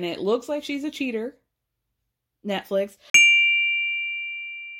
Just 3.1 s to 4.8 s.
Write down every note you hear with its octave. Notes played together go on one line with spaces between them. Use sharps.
D7 F7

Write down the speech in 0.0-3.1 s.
it looks like she's a cheater. Netflix,